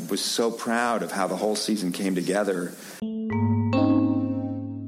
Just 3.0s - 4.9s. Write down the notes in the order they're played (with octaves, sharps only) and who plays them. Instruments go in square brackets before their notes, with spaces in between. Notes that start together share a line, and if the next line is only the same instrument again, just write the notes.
[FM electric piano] A3
[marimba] G#2 A#3
[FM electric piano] C4 D#4 [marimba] C#4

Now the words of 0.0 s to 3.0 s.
was so proud of how the whole season came together.